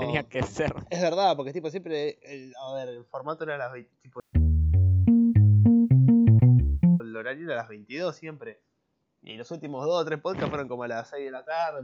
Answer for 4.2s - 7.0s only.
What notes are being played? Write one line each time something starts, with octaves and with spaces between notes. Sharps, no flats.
D#2
F#2
A#3
G#2
A#3
C3
A#3
A2
B2
C#2
F3